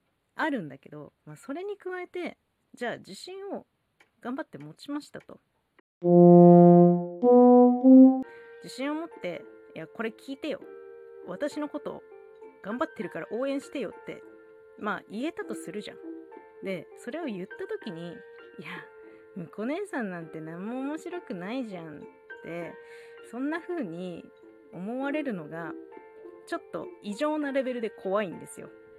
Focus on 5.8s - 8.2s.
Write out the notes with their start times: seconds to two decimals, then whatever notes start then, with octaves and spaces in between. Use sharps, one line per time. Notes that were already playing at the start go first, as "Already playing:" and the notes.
6.04 F3
7.23 B3
7.83 C4